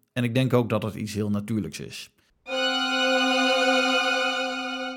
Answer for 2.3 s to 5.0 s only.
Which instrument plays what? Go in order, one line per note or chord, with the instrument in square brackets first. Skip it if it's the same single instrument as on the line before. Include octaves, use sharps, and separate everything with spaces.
[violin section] C4 F#5 D#6 F6 F#6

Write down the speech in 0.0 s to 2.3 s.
En ik denk ook dat het iets heel natuurlijks is.